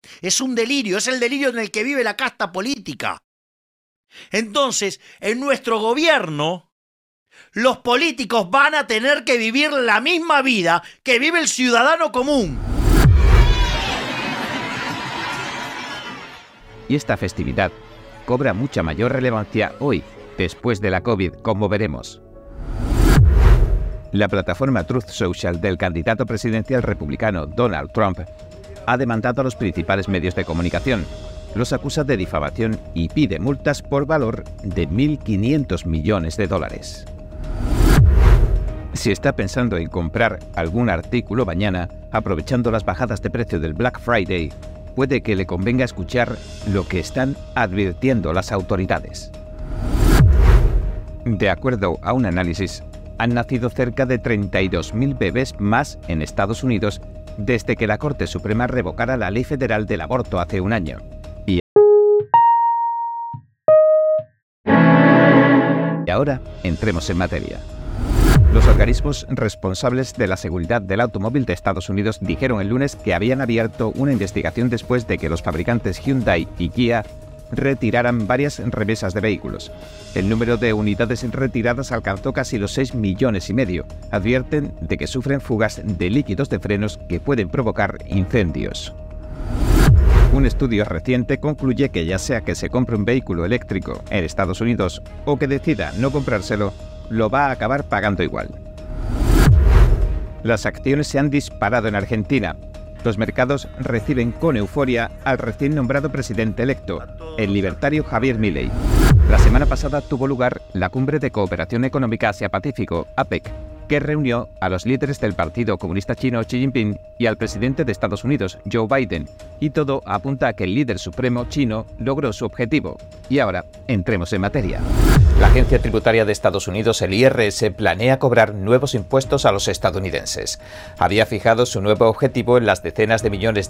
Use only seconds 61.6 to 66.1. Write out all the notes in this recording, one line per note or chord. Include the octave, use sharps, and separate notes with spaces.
G#4
A#5
D#5
C3 E3 A3 C#4 D4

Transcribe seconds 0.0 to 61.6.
Es un delirio, es el delirio en el que vive la casta política. Entonces, en nuestro gobierno, los políticos van a tener que vivir la misma vida que vive el ciudadano común. Y esta festividad cobra mucha mayor relevancia hoy, después de la COVID, como veremos. La plataforma Truth Social del candidato presidencial republicano Donald Trump ha demandado a los principales medios de comunicación. Los acusa de difamación y pide multas por valor de 1.500 millones de dólares. Si está pensando en comprar algún artículo mañana, aprovechando las bajadas de precio del Black Friday, puede que le convenga escuchar lo que están advirtiendo las autoridades. De acuerdo a un análisis, han nacido cerca de 32.000 bebés más en Estados Unidos desde que la Corte Suprema revocara la ley federal del aborto hace un año. Y